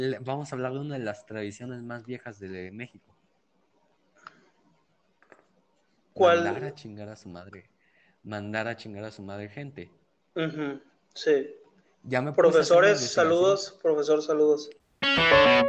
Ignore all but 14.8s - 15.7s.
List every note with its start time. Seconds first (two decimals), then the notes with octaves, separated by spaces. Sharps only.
15.03 C#4
15.17 E3
15.31 D3 C#5
15.45 B2